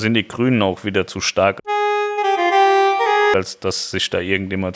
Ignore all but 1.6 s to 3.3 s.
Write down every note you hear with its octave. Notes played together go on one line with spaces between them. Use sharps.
G#4
G#4
G4
F4
G4
A#4
G#4